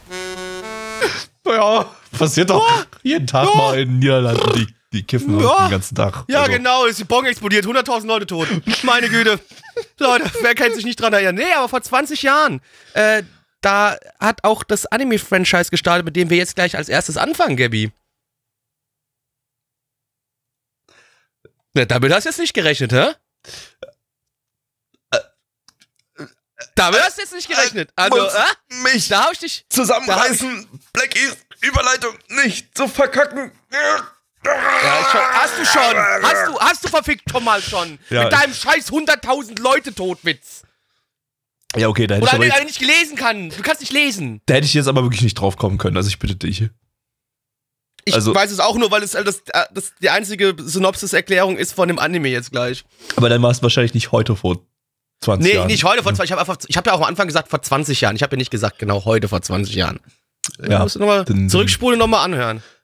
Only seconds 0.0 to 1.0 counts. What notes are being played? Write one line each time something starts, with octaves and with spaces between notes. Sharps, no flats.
F#3
F#3
A3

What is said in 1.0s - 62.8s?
Ja, passiert doch jeden Tag Ja. mal in den Niederlanden. Die, die kiffen Ja. den ganzen Tag. Ja, Also, genau, ist die Bombe explodiert, 100.000 Leute tot. Meine Güte. Leute, wer kann sich nicht dran erinnern? Nee, aber vor 20 Jahren, äh, da hat auch das Anime-Franchise gestartet, mit dem wir jetzt gleich als erstes anfangen, Gabby. Ja, damit hast du jetzt nicht gerechnet, hä? Damit hast du jetzt nicht gerechnet. Also, muss äh? mich Da hab ich dich. zusammenreißen, Blackies Überleitung nicht zu verkacken. Ja, ich schon, hast du schon. Hast du, hast du verfickt schon mal schon. Ja, mit deinem scheiß 100.000 Leute Todwitz. Ja, okay, da hätte, Oder ich aber einer, der jetzt, nicht gelesen kann. Du kannst nicht lesen. da hätte ich jetzt aber wirklich nicht drauf kommen können. Also ich bitte dich. Ich Also- weiß es auch nur, weil es halt das, äh, das die einzige Synopsis-Erklärung ist von dem Anime jetzt gleich. Aber dann war es wahrscheinlich nicht heute vor 20 Nee, Jahren. nicht heute vor 20 Ich habe einfach, ich habe ja auch am Anfang gesagt vor 20 Jahren. Ich habe ja nicht gesagt genau heute vor 20 Jahren. Ja, musst du nochmal zurückspulen und nochmal anhören.